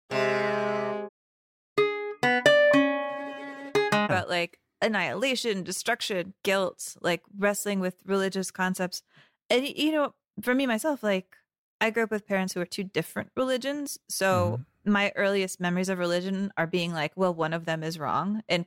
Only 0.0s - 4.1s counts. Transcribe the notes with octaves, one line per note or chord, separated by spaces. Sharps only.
C3 G#3
G#4
B3
D5
C#4
G#4
G#3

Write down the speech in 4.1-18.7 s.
about like annihilation, destruction, guilt, like wrestling with religious concepts. And you know, for me myself, like I grew up with parents who were two different religions, so Mm-hmm. my earliest memories of religion are being like, well, one of them is wrong, and